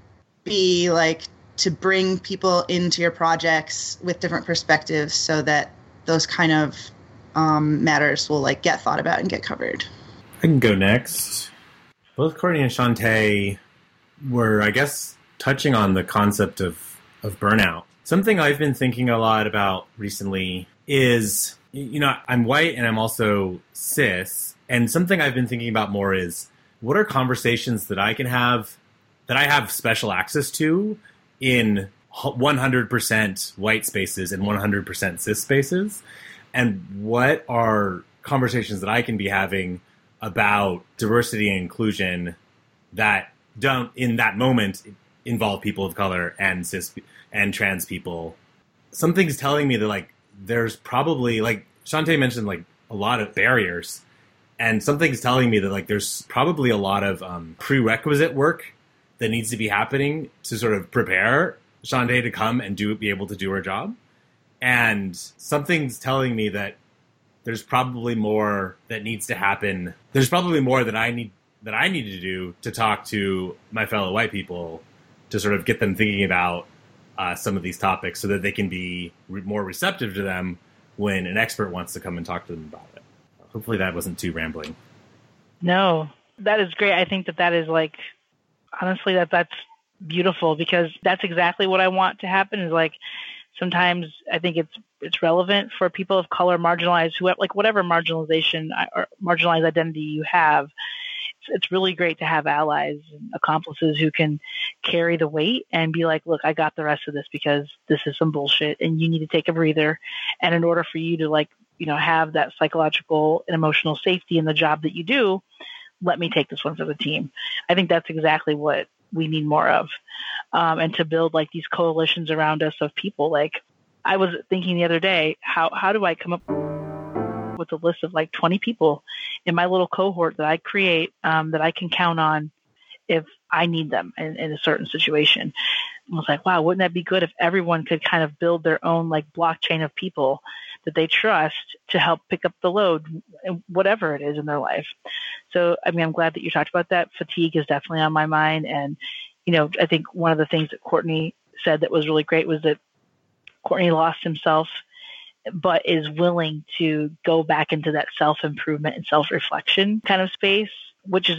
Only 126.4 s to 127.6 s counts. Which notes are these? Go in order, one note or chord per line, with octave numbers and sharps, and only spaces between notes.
G2 D#3 G3 D4 A4
A#1 A2 A3 C4 F4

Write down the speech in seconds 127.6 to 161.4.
with a list of like 20 people in my little cohort that I create um, that I can count on if I need them in, in a certain situation? Was like, wow, wouldn't that be good if everyone could kind of build their own like blockchain of people that they trust to help pick up the load, whatever it is in their life. So, I mean, I'm glad that you talked about that. Fatigue is definitely on my mind. And, you know, I think one of the things that Kortney said that was really great was that Kortney lost himself, but is willing to go back into that self improvement and self reflection kind of space which is